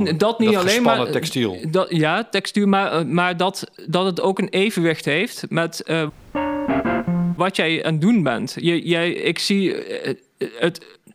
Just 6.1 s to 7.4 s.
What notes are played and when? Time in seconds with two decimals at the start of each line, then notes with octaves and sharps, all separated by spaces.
6.35 D4 C#5 A#5
6.68 C4 C#4 G4 A#4 E5 F5
6.85 A#3 E4 F4 G4 C5 F5
7.07 F3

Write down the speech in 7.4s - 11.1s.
wat jij aan het doen bent. Je, jij, ik zie het.